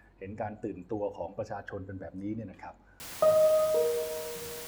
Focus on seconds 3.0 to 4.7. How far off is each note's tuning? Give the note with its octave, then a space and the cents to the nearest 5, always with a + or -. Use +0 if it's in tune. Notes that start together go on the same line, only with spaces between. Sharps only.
D#5 +5
A#4 +30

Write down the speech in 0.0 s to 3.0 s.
เห็นการตื่นตัวของประชาชนเป็นแบบนี้เนี่ยนะครับ